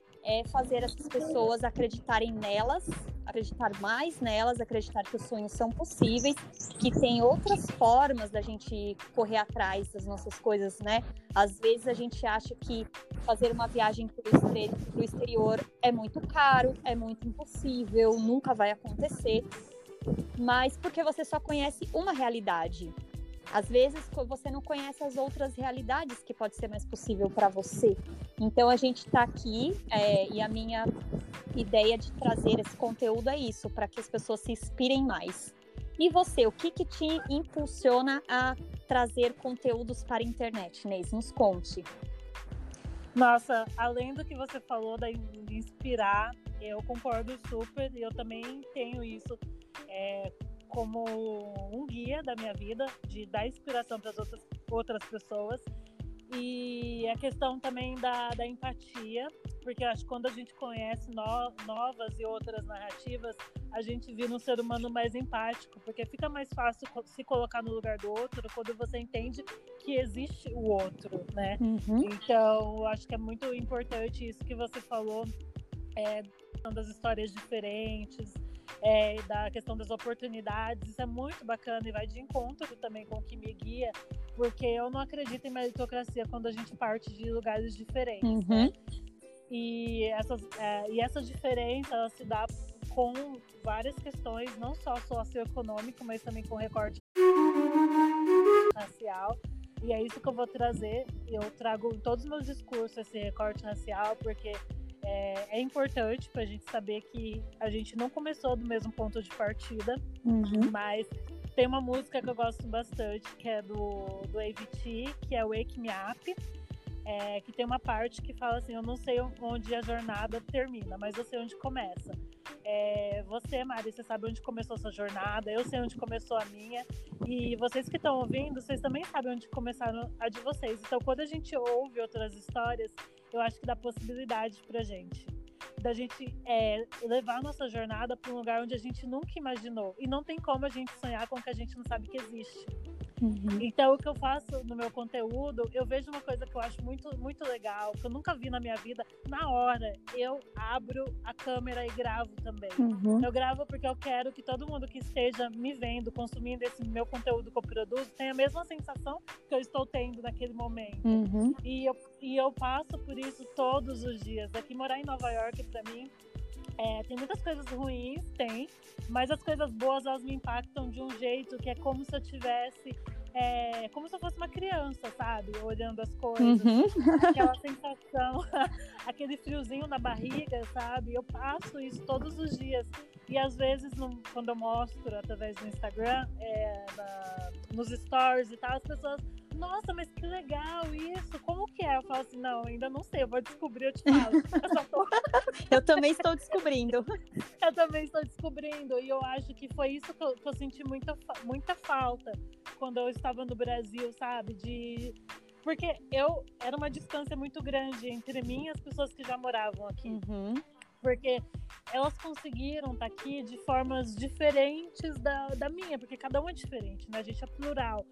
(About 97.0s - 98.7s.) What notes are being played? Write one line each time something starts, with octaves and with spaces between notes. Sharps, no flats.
F#4
D#4
D4
D#4
D#4
F#4
G#4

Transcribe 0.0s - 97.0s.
é fazer essas pessoas acreditarem nelas, acreditar mais nelas, acreditar que os sonhos são possíveis, que tem outras formas da gente correr atrás das nossas coisas, né? Às vezes a gente acha que fazer uma viagem para o exterior é muito caro, é muito impossível, nunca vai acontecer, mas porque você só conhece uma realidade. às vezes você não conhece as outras realidades que pode ser mais possível para você. Então a gente está aqui é, e a minha ideia de trazer esse conteúdo é isso, para que as pessoas se inspirem mais. E você, o que, que te impulsiona a trazer conteúdos para a internet, Neis? Nos conte. Nossa, além do que você falou de inspirar, eu concordo super e eu também tenho isso é, como um guia da minha vida, de dar inspiração para as outras, outras pessoas. E a questão também da, da empatia, porque acho que quando a gente conhece no, novas e outras narrativas, a gente vira um ser humano mais empático, porque fica mais fácil se colocar no lugar do outro quando você entende que existe o outro, né? Uhum. Então, acho que é muito importante isso que você falou, é, das histórias diferentes, é, da questão das oportunidades. Isso é muito bacana e vai de encontro também com o que me guia, porque eu não acredito em meritocracia quando a gente parte de lugares diferentes. Uhum. Né? E, essas, é, e essa diferença ela se dá com várias questões, não só socioeconômico, mas também com recorte